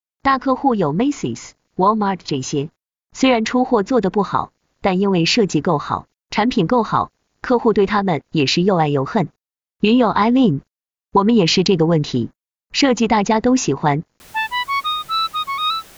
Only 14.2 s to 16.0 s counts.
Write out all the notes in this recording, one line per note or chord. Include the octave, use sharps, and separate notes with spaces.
A5
B5
C#6
D#6
E6
D#6
C#6
D#6
E6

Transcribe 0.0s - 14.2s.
大客户有 Macy's。Walmart 这些 虽然出货做的不好，但因为设计够好，产品够好，客户对他们也是又爱又恨。云友 Eileen，我们也是这个问题，设计大家都喜欢，